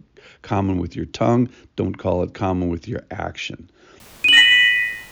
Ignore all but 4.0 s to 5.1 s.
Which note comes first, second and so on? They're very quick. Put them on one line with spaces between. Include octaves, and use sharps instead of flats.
D#7 F#7 A#6 B6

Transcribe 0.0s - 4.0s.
common with your tongue. Don't call it common with your action.